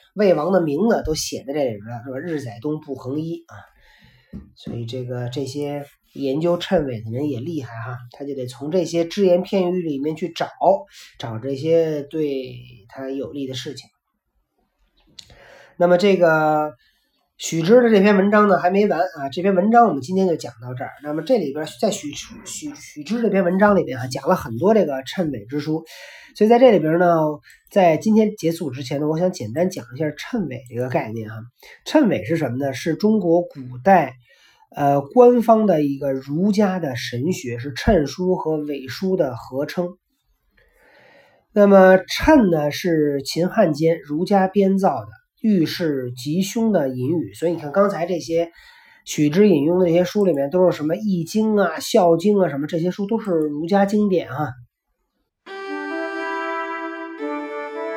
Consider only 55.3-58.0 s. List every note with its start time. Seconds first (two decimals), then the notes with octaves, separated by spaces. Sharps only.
55.47 G4
55.69 D4
55.90 E4
56.11 E4
57.18 D4 A4
57.47 D4
57.75 E4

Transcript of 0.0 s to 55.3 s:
魏王的名字都写在这里边了，是吧？日载东，不横衣啊，所以这个这些研究谶纬的人也厉害哈，他就得从这些只言片语里面去找找这些对他有利的事情。那么这个。许之的这篇文章呢还没完啊！这篇文章我们今天就讲到这儿。那么这里边在许许许之这篇文章里边啊，讲了很多这个谶纬之书。所以在这里边呢，在今天结束之前呢，我想简单讲一下谶纬这个概念啊。谶纬是什么呢？是中国古代呃官方的一个儒家的神学，是谶书和纬书的合称。那么谶呢，是秦汉间儒家编造的。遇事吉凶的隐语，所以你看刚才这些许之引用的这些书里面，都是什么《易经》啊、《孝经》啊，什么这些书都是儒家经典啊，